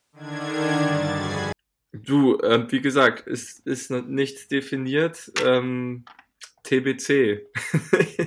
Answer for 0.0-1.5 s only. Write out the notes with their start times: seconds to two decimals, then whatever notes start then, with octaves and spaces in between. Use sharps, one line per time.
0.12 D3 D#3 D4 G#6
0.81 G2 A6
1.13 F2 F#4 G#4 B5 G#6 C7